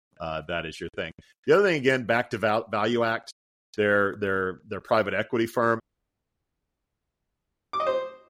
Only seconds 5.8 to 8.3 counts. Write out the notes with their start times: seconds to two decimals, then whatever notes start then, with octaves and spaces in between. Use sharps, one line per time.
7.73 D6
7.80 D#5
7.87 C5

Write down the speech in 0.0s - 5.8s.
uh, that is your thing. The other thing, again, back to Val- ValueAct, their their their private equity firm.